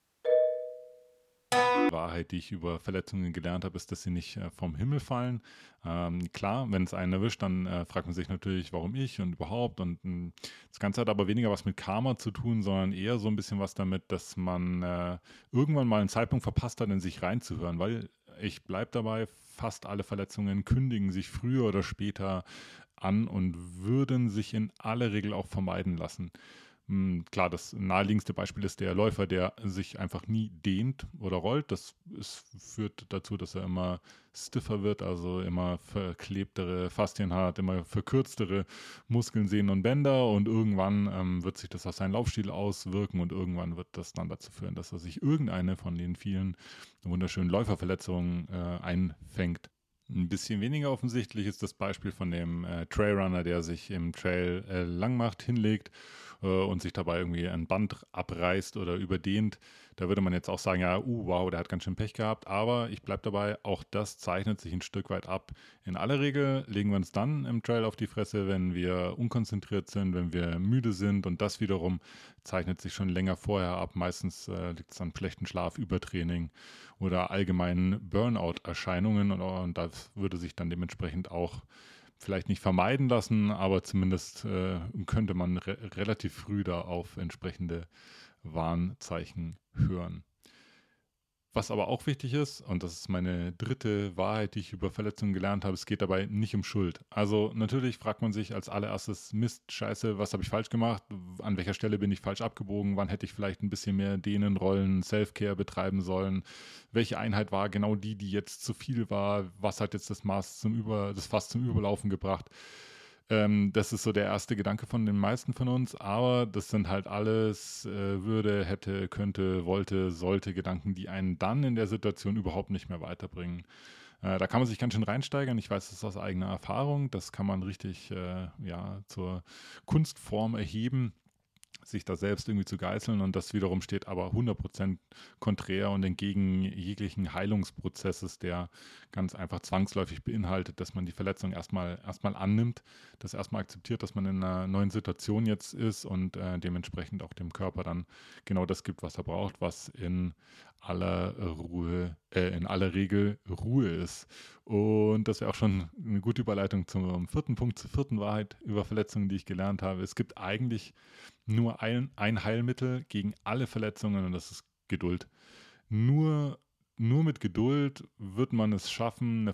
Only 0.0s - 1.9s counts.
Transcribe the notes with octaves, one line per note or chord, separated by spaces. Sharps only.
A#4 B4 D#5
B3
D4 F4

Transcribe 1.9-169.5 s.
Wahrheit, die ich über Verletzungen gelernt habe, ist, dass sie nicht äh, vom Himmel fallen. Ähm, klar, wenn es einen erwischt, dann äh, fragt man sich natürlich, warum ich und überhaupt. Und mh, hm, das Ganze hat aber weniger was mit Karma zu tun, sondern eher so ein bisschen was damit, dass man äh, irgendwann mal einen Zeitpunkt verpasst hat, in sich reinzuhören, weil ich bleibe dabei, fast alle Verletzungen kündigen sich früher oder später an und würden sich in aller Regel auch vermeiden lassen. Hm, klar, das naheliegendste Beispiel ist der Läufer, der sich einfach nie dehnt oder rollt. Das ist, führt dazu, dass er immer stiffer wird, also immer verklebtere Faszien hat, immer verkürztere Muskeln, Sehnen und Bänder und irgendwann ähm, wird sich das auf seinen Laufstil auswirken und irgendwann wird das dann dazu führen, dass er sich irgendeine von den vielen wunderschönen Läuferverletzungen äh, einfängt. Ein bisschen weniger offensichtlich ist das Beispiel von dem äh, Trailrunner, der sich im Trail äh, lang macht, hinlegt äh, und sich dabei irgendwie ein Band abreißt oder überdehnt. Da würde man jetzt auch sagen, ja, uh, wow, der hat ganz schön Pech gehabt. Aber ich bleibe dabei, auch das zeichnet sich ein Stück weit ab. In aller Regel legen wir uns dann im Trail auf die Fresse, wenn wir unkonzentriert sind, wenn wir müde sind. Und das wiederum zeichnet sich schon länger vorher ab. Meistens äh, liegt es an schlechten Schlaf, Übertraining oder allgemeinen Burnout-Erscheinungen. Und, und das würde sich dann dementsprechend auch vielleicht nicht vermeiden lassen, aber zumindest äh, könnte man re relativ früh da auf entsprechende Warnzeichen hören. Was aber auch wichtig ist, und das ist meine dritte Wahrheit, die ich über Verletzungen gelernt habe, es geht dabei nicht um Schuld. Also natürlich fragt man sich als allererstes, Mist, scheiße, was habe ich falsch gemacht? An welcher Stelle bin ich falsch abgebogen? Wann hätte ich vielleicht ein bisschen mehr Dehnen, Rollen, Self-Care betreiben sollen? Welche Einheit war genau die, die jetzt zu viel war? Was hat jetzt das Maß zum Über, das Fass zum Überlaufen gebracht? Ähm, das ist so der erste Gedanke von den meisten von uns, aber das sind halt alles äh, würde, hätte, könnte, wollte, sollte Gedanken, die einen dann in der Situation überhaupt nicht mehr weiterbringen. Äh, da kann man sich ganz schön reinsteigern. Ich weiß das aus eigener Erfahrung. Das kann man richtig äh, ja, zur Kunstform erheben sich da selbst irgendwie zu geißeln und das wiederum steht aber 100% konträr und entgegen jeglichen Heilungsprozesses, der ganz einfach zwangsläufig beinhaltet, dass man die Verletzung erstmal, erstmal annimmt, das erstmal akzeptiert, dass man in einer neuen Situation jetzt ist und äh, dementsprechend auch dem Körper dann genau das gibt, was er braucht, was in aller Ruhe, äh, in aller Regel Ruhe ist. Und das wäre auch schon eine gute Überleitung zum vierten Punkt, zur vierten Wahrheit über Verletzungen, die ich gelernt habe. Es gibt eigentlich nur ein, ein Heilmittel gegen alle Verletzungen und das ist Geduld. Nur, nur mit Geduld wird man es schaffen, eine